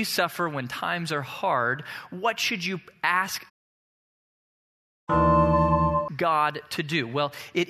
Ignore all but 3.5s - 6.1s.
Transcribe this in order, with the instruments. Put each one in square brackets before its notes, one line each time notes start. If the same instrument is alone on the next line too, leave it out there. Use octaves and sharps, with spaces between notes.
[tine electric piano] D#2 D#3 E3 [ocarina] D5 [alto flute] A5 [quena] C6